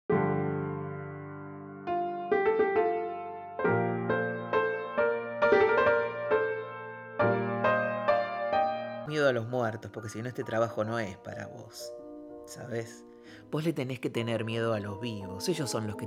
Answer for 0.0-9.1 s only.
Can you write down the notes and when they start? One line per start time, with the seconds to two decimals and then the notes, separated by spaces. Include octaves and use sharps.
0.10 G2 D3 F3 G4
1.87 F4
2.32 G4
2.46 A4
2.59 G4
2.76 F4 A4
3.59 C5
3.64 A#2 F3 G4 A#4
4.09 A4 C5
4.53 A4 C5
4.98 A#4 D5
5.42 A#4 D5
5.52 G4
5.60 A4
5.69 A#4
5.77 C5
5.86 A#4 D5
6.31 A4 C5
7.19 A#2 G3 A#4 D5
7.64 C5 D#5
8.08 D5 F5
8.53 D#5 G5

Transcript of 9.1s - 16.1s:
miedo a los muertos, porque si no este trabajo no es para vos. ¿Sabes? Vos le tenés que tener miedo a los vivos, ellos son los que